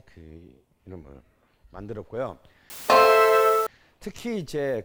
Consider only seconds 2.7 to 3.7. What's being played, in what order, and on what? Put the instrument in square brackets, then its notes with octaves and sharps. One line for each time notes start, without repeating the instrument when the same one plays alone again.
[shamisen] F4 [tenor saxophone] A4 [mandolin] C5 [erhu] E5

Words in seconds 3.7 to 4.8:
특히 이제